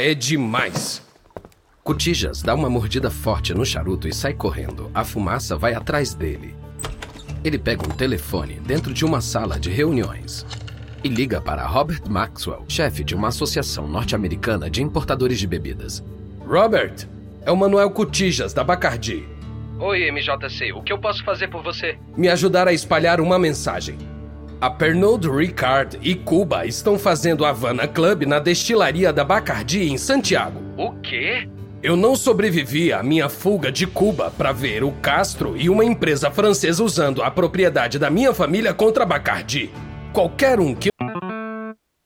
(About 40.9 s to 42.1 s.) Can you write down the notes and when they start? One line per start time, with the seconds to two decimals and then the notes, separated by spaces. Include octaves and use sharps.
41.01 B2
41.08 A3
41.15 F3
41.22 F#3
41.29 A3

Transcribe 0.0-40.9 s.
é demais. Cotijas dá uma mordida forte no charuto e sai correndo. A fumaça vai atrás dele. Ele pega um telefone dentro de uma sala de reuniões e liga para Robert Maxwell, chefe de uma associação norte-americana de importadores de bebidas. Robert, é o Manuel Cotijas da Bacardi. Oi, MJC, o que eu posso fazer por você? Me ajudar a espalhar uma mensagem. A Pernod Ricard e Cuba estão fazendo Havana Club na destilaria da Bacardi em Santiago. O quê? Eu não sobrevivi à minha fuga de Cuba para ver o Castro e uma empresa francesa usando a propriedade da minha família contra a Bacardi. Qualquer um que